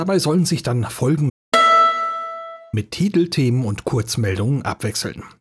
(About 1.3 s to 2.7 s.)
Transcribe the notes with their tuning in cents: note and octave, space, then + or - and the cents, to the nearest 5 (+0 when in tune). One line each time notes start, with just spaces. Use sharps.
E5 +5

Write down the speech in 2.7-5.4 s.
mit Titelthemen und Kurzmeldungen abwechseln.